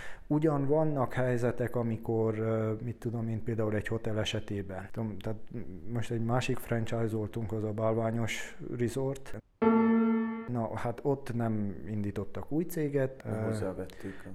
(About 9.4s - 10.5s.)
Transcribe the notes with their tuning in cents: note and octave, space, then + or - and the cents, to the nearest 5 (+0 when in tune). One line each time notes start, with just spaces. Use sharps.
A#3 -45 A4 +0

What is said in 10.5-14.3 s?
Na, hát ott nem indítottak új céget, Hozzávették.